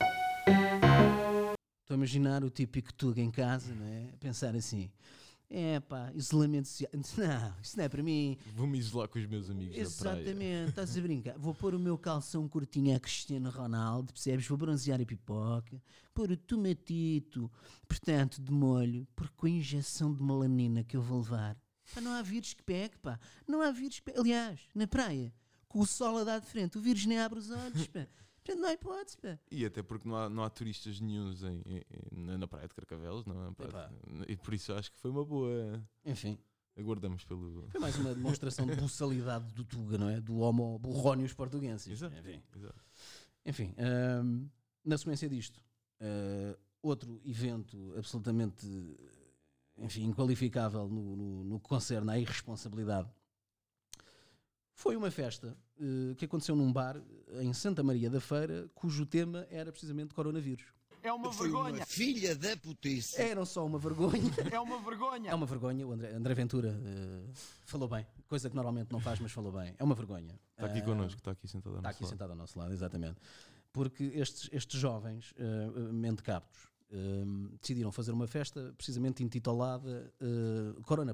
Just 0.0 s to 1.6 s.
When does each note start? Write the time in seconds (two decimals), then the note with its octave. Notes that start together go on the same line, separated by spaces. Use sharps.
0.01 F#5
0.47 G3
0.82 C#2
0.99 G#3